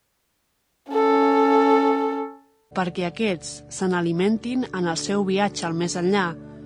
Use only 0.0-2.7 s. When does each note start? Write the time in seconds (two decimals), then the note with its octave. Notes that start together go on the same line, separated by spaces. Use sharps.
0.93 C#4 A4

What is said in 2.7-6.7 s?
perquè aquests se n'alimentin en el seu viatge al més enllà